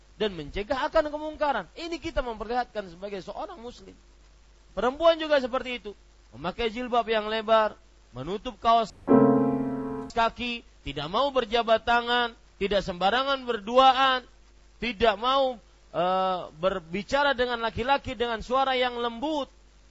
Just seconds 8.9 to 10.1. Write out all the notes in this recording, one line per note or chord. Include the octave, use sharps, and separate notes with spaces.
C#3 A3 A#3 C4 C#4